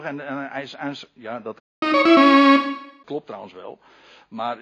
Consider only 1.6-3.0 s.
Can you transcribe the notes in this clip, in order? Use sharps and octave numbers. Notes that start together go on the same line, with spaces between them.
D#4
C#5
E4
C#4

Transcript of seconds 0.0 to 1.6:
en, en hij is, ja dat